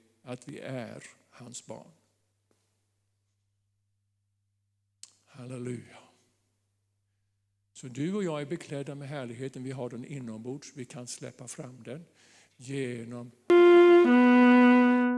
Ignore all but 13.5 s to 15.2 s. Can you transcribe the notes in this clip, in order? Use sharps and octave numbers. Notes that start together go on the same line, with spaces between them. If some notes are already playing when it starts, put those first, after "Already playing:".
Already playing: F4
B3